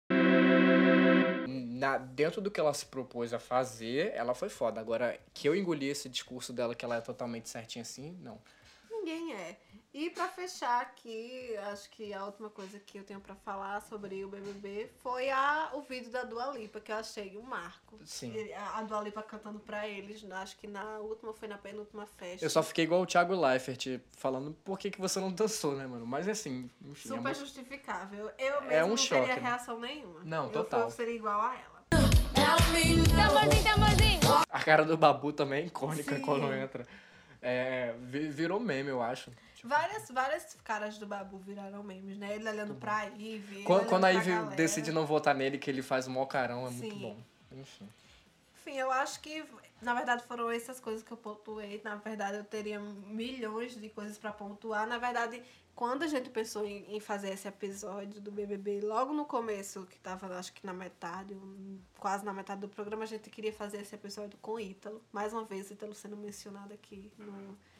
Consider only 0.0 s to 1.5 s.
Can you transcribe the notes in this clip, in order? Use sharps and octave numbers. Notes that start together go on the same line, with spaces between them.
F#3 C4 E4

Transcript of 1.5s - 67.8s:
Na, dentro do que ela se propôs a fazer, ela foi foda. Agora, que eu engoli esse discurso dela que ela é totalmente certinha assim, não. Ninguém é. E pra fechar aqui, acho que a última coisa que eu tenho pra falar sobre o BBB foi a, o vídeo da Dua Lipa, que eu achei um marco. Sim. A, a Dua Lipa cantando pra eles, acho que na última, foi na penúltima festa. Eu só fiquei igual o Thiago Leifert falando por que, que você não dançou, né, mano? Mas assim, enfim. é Super muito- justificável. Eu mesmo É um não choque, teria né? reação nenhuma. Não, eu, total. Eu seria igual a ela. Tamborzinho, tamborzinho. A cara do Babu também é icônica Sim. quando entra. É, vi- virou meme, eu acho. Várias, várias caras do Babu viraram memes, né? Ele olhando pra Ivy. Quando, quando a Ivy decide não votar nele, que ele faz o maior carão, é muito Sim. bom. Enfim. Enfim, eu acho que, na verdade, foram essas coisas que eu pontuei. Na verdade, eu teria milhões de coisas pra pontuar. Na verdade, quando a gente pensou em, fazer esse episódio do BBB, logo no começo, que tava, acho que na metade, quase na metade do programa, a gente queria fazer esse episódio com Ítalo. Mais uma vez, Ítalo sendo mencionado aqui no,